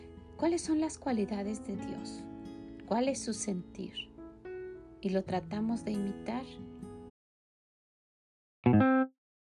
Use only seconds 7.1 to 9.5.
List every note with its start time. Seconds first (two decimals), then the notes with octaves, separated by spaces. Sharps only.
8.66 B2
8.73 G#2
8.80 C4